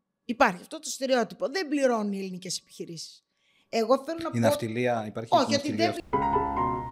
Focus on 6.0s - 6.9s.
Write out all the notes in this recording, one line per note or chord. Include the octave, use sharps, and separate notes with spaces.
C#2 B5
A#5
C#2 A5 B5
B2 A#5 C6